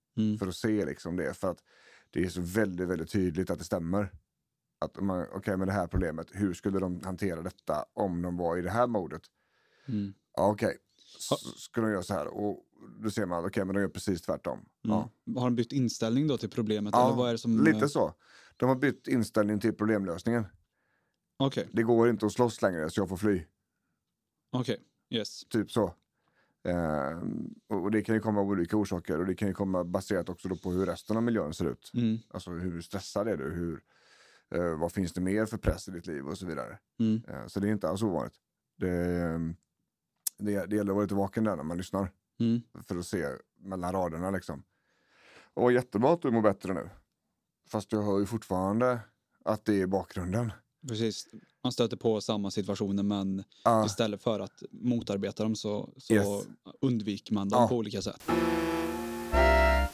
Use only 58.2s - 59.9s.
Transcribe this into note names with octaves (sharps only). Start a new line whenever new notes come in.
D#2 E3 F3 E6
C2 C4 D4 F4 G4 E5 F5 A#5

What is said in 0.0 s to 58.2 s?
Mm. För att se liksom det. För att det är så väldigt, väldigt tydligt att det stämmer. Att man, okej med det här problemet, hur skulle de hantera detta om de var i det här modet? Mm. Ja, okej, S- ska de göra så här? Och då ser man, okej men de gör precis tvärtom. Ja. Mm. Har de bytt inställning då till problemet? eller vad är det som... lite så. De har bytt inställning till problemlösningen. Okej, Det går inte att slåss längre så jag får fly. okej. Yes. Typ så. Ehm, och det kan ju komma av olika orsaker och det kan ju komma baserat också på hur resten av miljön ser ut. Mm. Alltså hur stressad är du? Hur, eh, vad finns det mer för press i ditt liv och så vidare. Mm. Eh, så det är inte alls ovanligt. Det, ehm, det, det gäller att vara lite vaken där när man lyssnar. Mm. För att se mellan raderna liksom. Och jättebra att du mår bättre nu. Fast jag hör ju fortfarande att det är bakgrunden. Precis. Man stöter på samma situationer men Ah. istället för att motarbeta dem så, så Yes. undviker man dem Ja. på olika sätt.